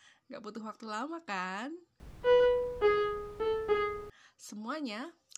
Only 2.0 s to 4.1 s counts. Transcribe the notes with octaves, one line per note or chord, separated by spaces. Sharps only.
B4
G#4
A4
G#4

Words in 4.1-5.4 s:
Semuanya